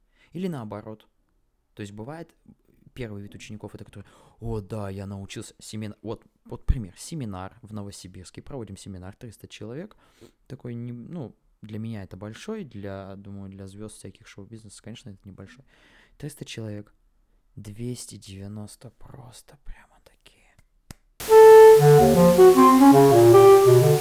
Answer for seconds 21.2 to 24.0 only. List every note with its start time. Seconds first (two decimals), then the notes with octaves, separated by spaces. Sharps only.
21.30 A4
21.77 D3
22.00 D#2
22.15 F3
22.38 F#4
22.55 C4
22.80 C#4
22.93 C#3
23.13 A#2
23.33 G4
23.66 B2
23.81 D3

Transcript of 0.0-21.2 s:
Или наоборот. То есть бывает первый вид учеников, это который, о, да, я научился, семинар, вот, вот пример, семинар в Новосибирске, проводим семинар, 300 человек, такой, не, ну, для меня это большой, для, думаю, для звезд всяких шоу-бизнеса, конечно, это небольшой. 300 человек, 290 просто прямо такие.